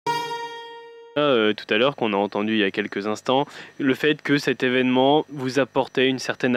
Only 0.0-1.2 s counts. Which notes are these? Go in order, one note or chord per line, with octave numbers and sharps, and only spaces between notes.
A#4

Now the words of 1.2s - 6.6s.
euh, tout à l'heure, qu'on a entendu il y a quelques instants, le fait que cet événement vous apportait une certaine